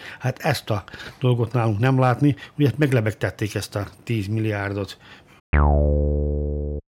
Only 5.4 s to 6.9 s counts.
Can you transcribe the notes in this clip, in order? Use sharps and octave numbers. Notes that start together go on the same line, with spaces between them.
D2